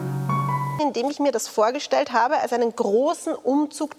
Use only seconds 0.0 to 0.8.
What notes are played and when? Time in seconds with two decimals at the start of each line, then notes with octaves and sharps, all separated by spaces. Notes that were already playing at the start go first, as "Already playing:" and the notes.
Already playing: C#3 F#3 D#4
0.29 C#3 C#6
0.49 B5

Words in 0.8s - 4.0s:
indem ich mir das vorgestellt habe, als einen großen Umzug